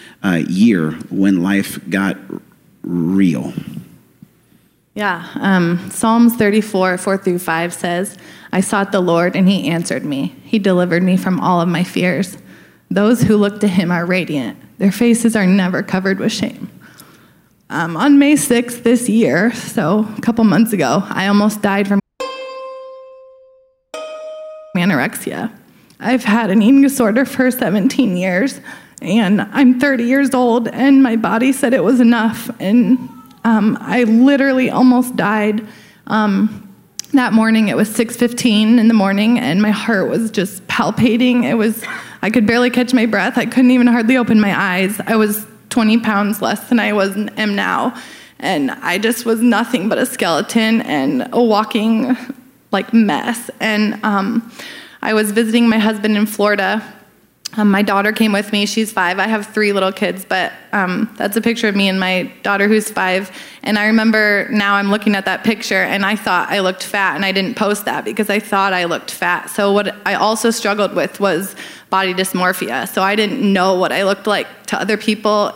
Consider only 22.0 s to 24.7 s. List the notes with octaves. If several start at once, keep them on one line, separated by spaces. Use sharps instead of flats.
C5
D#5